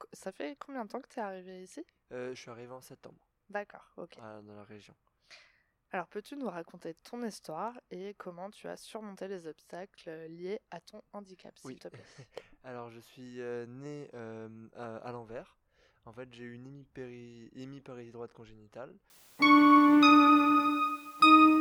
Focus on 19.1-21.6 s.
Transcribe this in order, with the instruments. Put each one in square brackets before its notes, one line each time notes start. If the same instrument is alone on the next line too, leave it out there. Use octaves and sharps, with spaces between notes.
[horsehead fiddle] D4 [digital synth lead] C#6
[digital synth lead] D#6
[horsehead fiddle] D#4 [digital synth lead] D#6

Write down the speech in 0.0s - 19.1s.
Ça fait combien de temps que tu es arrivé ici? Euh, je suis arrivé en septembre D'accord, ok. à- dans la région. Alors peux-tu nous raconter ton histoire et comment tu as surmonté les obstacles liés à ton handicap, s'il Oui. te plaît? Alors, je suis euh, né euh, à l'envers. En fait, j'ai eu une hémipéri- hémipérésie droite congénitale.